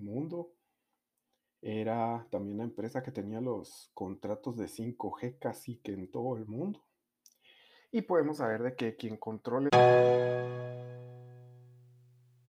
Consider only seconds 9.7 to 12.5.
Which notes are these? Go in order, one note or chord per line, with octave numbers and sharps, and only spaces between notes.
B2 G#5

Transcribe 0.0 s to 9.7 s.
mundo, era también la empresa que tenía los contratos de 5G casi que en todo el mundo. Y podemos saber de que quien controle